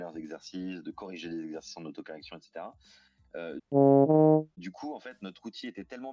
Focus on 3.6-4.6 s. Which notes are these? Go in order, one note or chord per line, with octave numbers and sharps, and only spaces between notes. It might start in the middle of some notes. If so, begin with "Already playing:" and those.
C#3
D#3